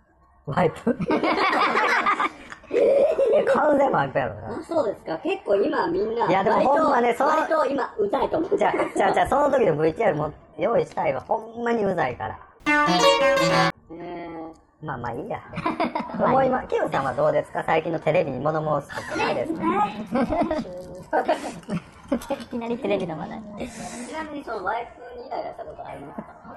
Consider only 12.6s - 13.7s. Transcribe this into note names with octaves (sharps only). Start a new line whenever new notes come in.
D4
F3 E4
A#4 C#5
C4
E3 C5
B2 E3 B3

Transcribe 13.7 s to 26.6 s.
えまあまあいいや。思いま、キヨさんはどうですか？最近のテレビに物申すことないですか？いきなりテレビの話題。ーちなみにそのワイプにイライラしたことありますか？